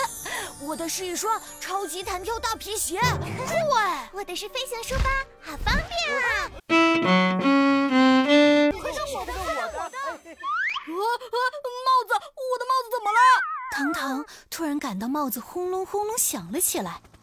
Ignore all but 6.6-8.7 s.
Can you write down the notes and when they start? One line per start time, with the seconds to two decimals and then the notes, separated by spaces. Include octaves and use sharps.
6.70 E4
7.05 F#3
7.42 C#4
7.92 C4
8.28 D4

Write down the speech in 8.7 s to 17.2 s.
快看我的，快看我的！啊啊！帽子，我的帽子怎么了？糖糖突然感到帽子轰隆轰隆响了起来，